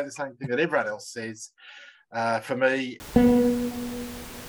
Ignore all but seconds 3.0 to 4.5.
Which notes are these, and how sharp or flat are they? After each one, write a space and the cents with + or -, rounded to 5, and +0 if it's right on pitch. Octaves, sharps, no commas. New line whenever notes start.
B3 -30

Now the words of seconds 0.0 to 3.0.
the same thing that everyone else says. Uh, for me,